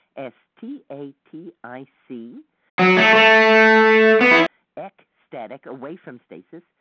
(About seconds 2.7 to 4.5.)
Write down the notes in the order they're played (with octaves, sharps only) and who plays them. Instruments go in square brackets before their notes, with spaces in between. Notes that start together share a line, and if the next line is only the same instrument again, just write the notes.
[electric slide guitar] F#3
A3
A3
B3
E4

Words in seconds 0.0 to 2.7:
S T A T I C,